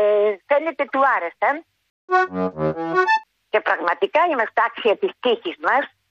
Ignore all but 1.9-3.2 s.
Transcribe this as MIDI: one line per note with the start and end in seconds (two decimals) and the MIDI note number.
2.11 2.23 66
2.28 2.46 42
2.54 2.71 39
2.74 2.93 52
2.93 3.03 66
3.07 3.16 81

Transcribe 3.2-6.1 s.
και πραγματικά είμαστε άξια της τύχης μας